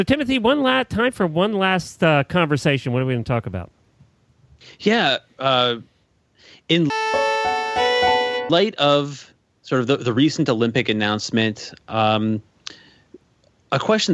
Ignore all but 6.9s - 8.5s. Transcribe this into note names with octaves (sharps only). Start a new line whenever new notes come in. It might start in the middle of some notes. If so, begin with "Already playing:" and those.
Already playing: A4
C#5
F#5
B4 F#5
F#5
A5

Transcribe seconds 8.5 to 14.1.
light of sort of the, the recent Olympic announcement, um, a question